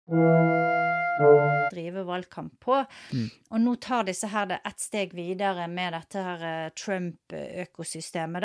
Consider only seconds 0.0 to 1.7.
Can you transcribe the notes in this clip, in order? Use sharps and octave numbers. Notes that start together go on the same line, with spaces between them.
E3 F5
D3 F5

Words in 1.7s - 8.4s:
drive valgkamp på. Mm. Og nå tar disse her det ett steg videre med dette her eh, Trump-økosystemet,